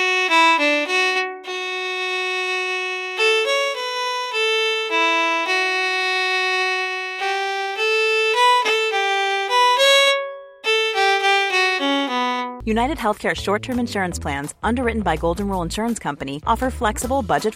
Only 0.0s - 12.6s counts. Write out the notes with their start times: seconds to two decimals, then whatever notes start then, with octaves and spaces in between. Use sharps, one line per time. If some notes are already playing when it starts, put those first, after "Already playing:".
Already playing: F#4
0.29 E4
0.59 D4
0.87 F#4
1.46 F#4
3.17 A4
3.46 C#5
3.75 B4
4.33 A4
4.90 E4
5.47 F#4
7.19 G4
7.77 A4
8.35 B4
8.64 A4
8.92 G4
9.50 B4
9.78 C#5
10.65 A4
10.94 G4
11.22 G4
11.51 F#4
11.80 C#4
12.09 B3